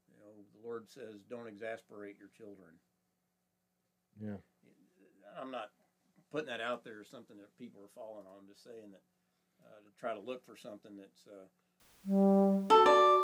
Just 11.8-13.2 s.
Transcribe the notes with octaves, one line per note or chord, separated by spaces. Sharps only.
G3
F#4 A4
D5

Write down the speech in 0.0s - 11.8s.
You know, the Lord says, "Don't exasperate your children." Yeah. I'm not putting that out there as something that people are falling on. I'm just saying that uh, to try to look for something that's uh,